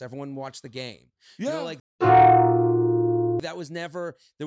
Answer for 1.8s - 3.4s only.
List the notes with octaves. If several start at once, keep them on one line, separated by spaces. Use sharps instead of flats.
A#2 D#4 F4 F#4 A4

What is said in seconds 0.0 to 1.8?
everyone watched the game. Yeah you know like